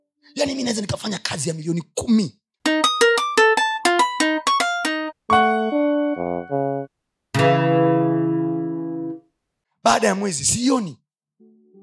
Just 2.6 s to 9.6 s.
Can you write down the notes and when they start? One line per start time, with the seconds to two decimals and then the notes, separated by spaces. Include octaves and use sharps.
2.66 D#4
2.84 D#6
3.01 A#4
3.17 D6
3.37 A4
3.57 A5
3.85 F4
3.99 B5
4.20 D#4
4.47 C#6
4.60 F5
4.85 D#4
5.30 A3 F#5 C#6
5.72 D4
6.17 F2
6.50 C#3
7.34 C#3 E3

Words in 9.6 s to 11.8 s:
baada ya mwezi sioni.